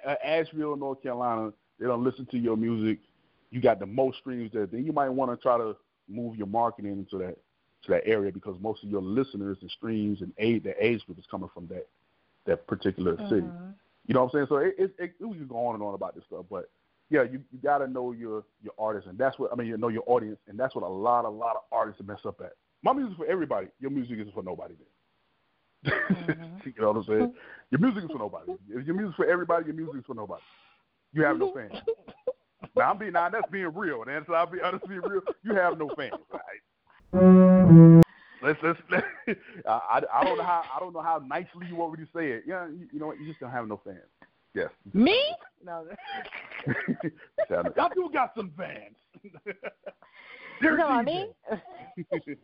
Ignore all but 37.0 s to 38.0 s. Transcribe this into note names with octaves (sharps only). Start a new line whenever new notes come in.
F#3
E3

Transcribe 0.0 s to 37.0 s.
Asheville, North Carolina. They don't listen to your music. You got the most streams there. Then you might want to try to move your marketing into that to that area because most of your listeners and streams and age the age group is coming from that that particular city. Mhm. You know what I'm saying? So it, it, it we can go on and on about this stuff, but yeah, you you got to know your your artist, and that's what I mean. You know your audience, and that's what a lot a lot of artists mess up at. My music is for everybody. Your music is for nobody. Then. Mhm. you know what I'm saying? Your music is for nobody. If your music is for everybody, your music is for nobody. You have no fans. now I'm being now that's being real, and so I'll be honest, being real. You have no fans, right?